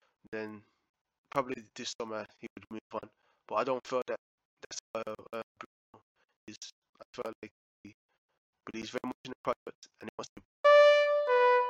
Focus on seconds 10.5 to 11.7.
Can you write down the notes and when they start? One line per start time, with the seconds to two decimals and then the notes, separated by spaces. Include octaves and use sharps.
10.65 D5
11.28 B4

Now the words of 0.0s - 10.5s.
then probably this summer he would move on. But I don't feel that that's how uh, Bruno is. I feel like but he's very much in the project and he wants